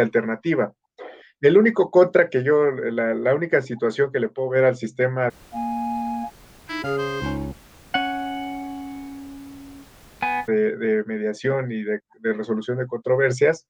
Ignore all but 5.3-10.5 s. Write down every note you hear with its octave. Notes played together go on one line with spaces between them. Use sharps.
A#3 G#5
D#4 E4
C#3 G#4 F5
C5
C#2 C#4 D#4
C#4 F#5
B3 G#5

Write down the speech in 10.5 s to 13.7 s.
de, mediación y de, resolución de controversias